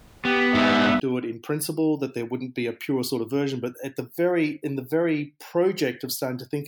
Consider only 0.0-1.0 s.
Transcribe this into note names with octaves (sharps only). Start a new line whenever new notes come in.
B3 G4
G#2 G3 E5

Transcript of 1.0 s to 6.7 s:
do it in principle, that there wouldn't be a pure sort of version, but at the very in the very project of starting to think